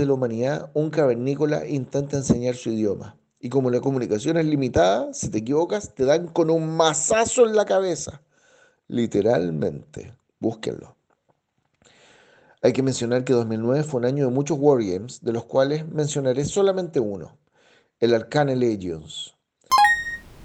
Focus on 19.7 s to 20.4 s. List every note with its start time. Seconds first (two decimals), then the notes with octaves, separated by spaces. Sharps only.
19.72 C6
19.78 G#5
19.84 A#6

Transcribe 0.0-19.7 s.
de la humanidad un cavernícola intenta enseñar su idioma. Y como la comunicación es limitada, si te equivocas, te dan con un mazazo en la cabeza. Literalmente. Búsquenlo. Hay que mencionar que 2009 fue un año de muchos Wargames, de los cuales mencionaré solamente uno, el Arcane Legends.